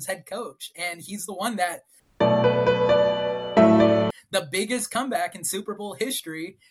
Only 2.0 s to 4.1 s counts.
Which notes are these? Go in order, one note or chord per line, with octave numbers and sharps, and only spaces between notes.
B2 F#3 A3 D5
B4
B4
D5
A2 F#3 A3 E5
D5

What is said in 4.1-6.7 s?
the biggest comeback in Super Bowl history.